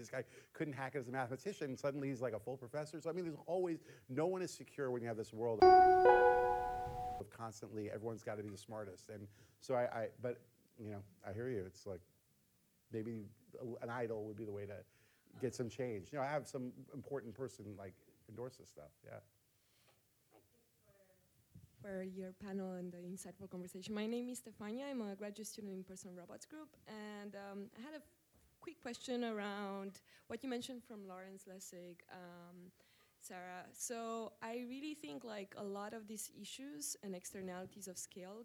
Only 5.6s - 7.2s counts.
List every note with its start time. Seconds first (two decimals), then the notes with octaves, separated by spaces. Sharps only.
5.62 F#4 F#5
6.05 B4 G#5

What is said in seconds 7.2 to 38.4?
of constantly, everyone's got to be the smartest. And so I, I, but, you know, I hear you. It's like, maybe an idol would be the way to get some change. You know, I have some important person like endorse this stuff, yeah for your panel and the insightful conversation. My name is Stefania. I'm a graduate student in Personal Robots Group, and um, I had a quick question around what you mentioned from Lawrence Lessig, um, Sarah. So I really think like a lot of these issues and externalities of scale